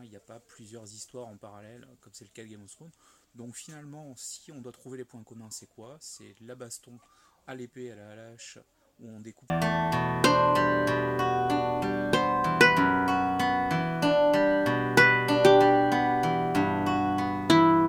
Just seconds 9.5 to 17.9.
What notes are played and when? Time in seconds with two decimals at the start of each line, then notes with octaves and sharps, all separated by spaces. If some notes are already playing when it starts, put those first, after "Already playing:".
Already playing: E2 D5
9.62 A3
9.92 B2
10.24 D4 C5
10.55 G3
10.87 B2
11.19 F#4
11.50 D4
11.82 G3
12.13 B3 C5
12.44 E3
12.61 B4
12.77 F#2
13.08 F#4
13.39 B3
13.71 E3
14.02 D4
14.33 G3
14.66 B2
14.97 B2 B4
15.28 D4
15.45 G4
15.60 G3
15.92 B3
16.23 E3
16.55 G2
16.86 F#4
17.18 B3
17.50 E3 E4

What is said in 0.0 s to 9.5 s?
il n'y a pas plusieurs histoires en parallèle, comme c'est le cas de Game of Thrones. Donc finalement, si on doit trouver les points communs, c'est quoi? C'est la baston à l'épée, à la hache, où on découpe